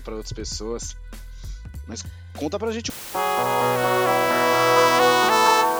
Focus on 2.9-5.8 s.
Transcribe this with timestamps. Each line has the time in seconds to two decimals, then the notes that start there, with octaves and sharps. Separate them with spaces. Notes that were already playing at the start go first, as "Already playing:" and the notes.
3.15 F#3 G#4
3.37 B2
3.45 G#4
3.61 B2
3.76 F#4
3.84 F#3
4.07 F#3 E4
4.30 B2
4.53 B2
4.76 B3
4.99 E3 F#4
5.22 A3
5.29 A4
5.45 A3